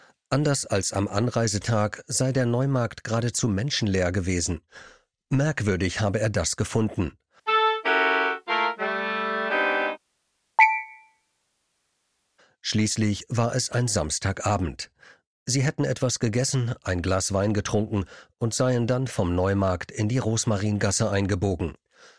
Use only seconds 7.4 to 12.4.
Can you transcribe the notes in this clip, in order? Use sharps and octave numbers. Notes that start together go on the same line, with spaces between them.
A4
C#4 E4 F#4 G4 A4 A#4
A3 A#3 E4 F4 A#4
G3 A3
G#3 B3 C4 D4 D#4 G4
A5 B6 C#7 D7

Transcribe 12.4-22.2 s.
Schließlich war es ein Samstagabend. Sie hätten etwas gegessen, ein Glas Wein getrunken und seien dann vom Neumarkt in die Rosmaringasse eingebogen.